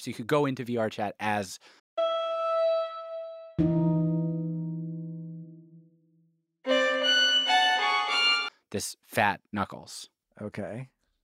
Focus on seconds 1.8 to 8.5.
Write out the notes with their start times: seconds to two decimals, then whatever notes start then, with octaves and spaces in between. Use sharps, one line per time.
1.98 E5
3.59 E3 D#4
6.65 C4 D5
7.03 F#6
7.47 F#5 A5
7.79 G#4 C#6
8.08 D6 F6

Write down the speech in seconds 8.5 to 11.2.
this fat Knuckles. Okay.